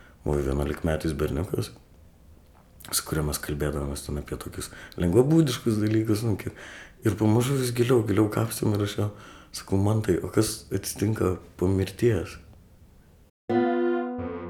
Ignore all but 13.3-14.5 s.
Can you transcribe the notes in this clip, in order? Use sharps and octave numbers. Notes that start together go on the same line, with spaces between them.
B3 F4
F2
F2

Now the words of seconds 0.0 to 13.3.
Buvo vienuolikmetis berniukas, su kuriuo mes kalbėdavomės ten apie tokius lengvabūdiškus dalykus. Nu, kiek, ir pamažu vis giliau, giliau kapstėm ir aš jau sakau, man tai, o kas atsitinka po mirties?